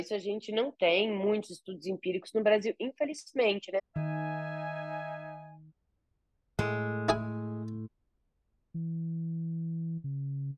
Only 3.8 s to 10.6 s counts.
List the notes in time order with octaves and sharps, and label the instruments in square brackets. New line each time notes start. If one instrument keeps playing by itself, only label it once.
[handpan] D#3 [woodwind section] D#4 E5 G#5
[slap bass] A2 A3 [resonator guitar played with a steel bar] G#3
[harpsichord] E4 G#4 G#5
[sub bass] E3
C#3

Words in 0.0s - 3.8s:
isso, a gente não tem muitos estudos empíricos no Brasil, infelizmente, né?